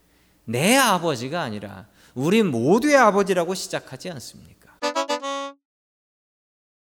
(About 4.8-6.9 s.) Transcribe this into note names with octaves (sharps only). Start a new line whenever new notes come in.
B3 D4
C#4 E4
B3 D4
C#4